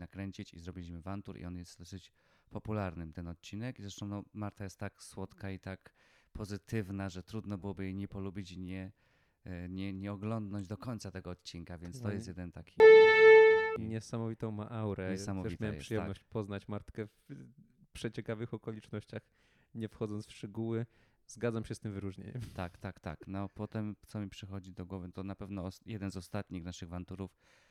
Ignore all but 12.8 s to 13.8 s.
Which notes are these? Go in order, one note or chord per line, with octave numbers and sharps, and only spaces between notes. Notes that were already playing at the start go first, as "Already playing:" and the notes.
Already playing: A4